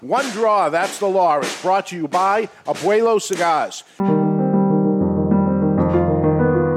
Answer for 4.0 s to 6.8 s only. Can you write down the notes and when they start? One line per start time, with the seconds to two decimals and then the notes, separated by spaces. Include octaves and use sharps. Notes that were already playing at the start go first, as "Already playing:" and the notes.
Already playing: G3
4.08 D#3
4.23 D#3
4.39 C4
4.53 G3
4.70 D#3
4.84 D#3
5.00 F2
5.16 D#3
5.31 G3
5.46 C4
5.61 D#3
5.77 F2
5.93 F4
6.08 D#3
6.23 D#3
6.39 B3
6.55 F4